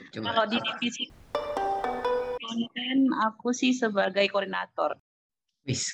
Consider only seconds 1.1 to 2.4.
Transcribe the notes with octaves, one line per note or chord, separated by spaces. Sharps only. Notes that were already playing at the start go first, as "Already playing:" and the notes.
D5
G4
B3
B4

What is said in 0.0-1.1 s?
Coba. Kalau di divisi